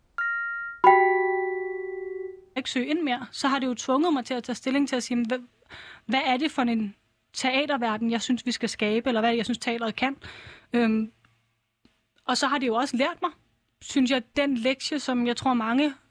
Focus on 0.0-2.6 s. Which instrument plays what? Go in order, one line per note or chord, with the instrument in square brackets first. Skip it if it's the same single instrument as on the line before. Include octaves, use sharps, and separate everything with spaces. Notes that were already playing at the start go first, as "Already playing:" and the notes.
[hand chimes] F6 A#6
[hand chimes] F#4 G4 B6 [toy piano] G5 B5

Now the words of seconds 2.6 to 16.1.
ikke søge ind mere, så har det jo tvunget mig til at tage stilling til at sige, hvad, hvad er det for en teaterverden, jeg synes, vi skal skabe, eller hvad jeg synes, teateret kan. Øhm, og så har det jo også lært mig, synes jeg, den lektie, som jeg tror mange